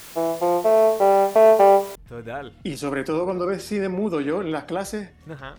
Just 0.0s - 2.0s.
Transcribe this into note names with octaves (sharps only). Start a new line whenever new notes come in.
E3
F3
A3
G3
A3
G3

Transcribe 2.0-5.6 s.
Total. Y sobre todo cuando ves cine mudo. Yo en las clases, Ajá.